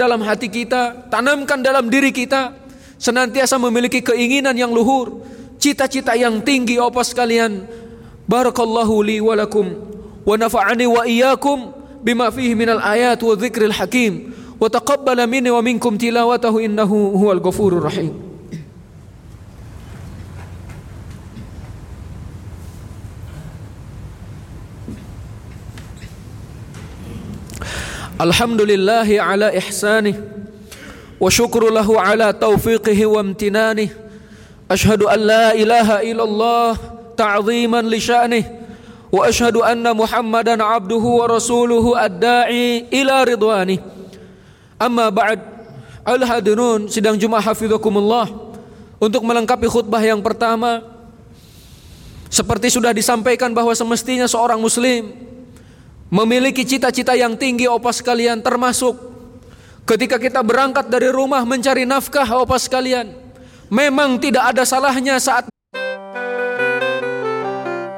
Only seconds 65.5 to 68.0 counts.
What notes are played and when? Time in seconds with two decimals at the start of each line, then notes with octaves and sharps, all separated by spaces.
65.73 G3 C5
66.15 B3 B4
66.36 B4
66.58 C3 B4
66.80 C5
67.00 C3 B4
67.22 A4
67.42 G3 G4
67.65 F4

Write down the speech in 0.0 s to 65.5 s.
dalam hati kita, tanamkan dalam diri kita senantiasa memiliki keinginan yang luhur, cita-cita yang tinggi apa sekalian. Barakallahu li wa lakum wa nafa'ani wa iyyakum bima fihi minal ayat wa dzikril hakim wa taqabbala minni wa minkum tilawatahu innahu huwal ghafurur rahim. Alhamdulillahi ala ihsanih wa syukru lahu ala taufiqihi wa amtinanih Ashadu an la ilaha ilallah ta'ziman li sya'nih wa ashadu anna muhammadan abduhu wa rasuluhu adda'i ila ridwani. Amma ba'd al hadirun sidang Jumat hafizakumullah. Untuk melengkapi khutbah yang pertama seperti sudah disampaikan bahwa semestinya seorang muslim memiliki cita-cita yang tinggi opas sekalian termasuk ketika kita berangkat dari rumah mencari nafkah opas sekalian memang tidak ada salahnya saat